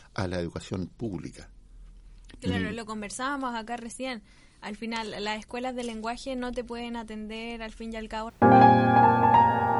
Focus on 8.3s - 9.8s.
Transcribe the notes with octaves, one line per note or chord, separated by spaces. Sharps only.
A#2 G3 C4 G#5
G5
G#5
G#5
A5
A5
A#5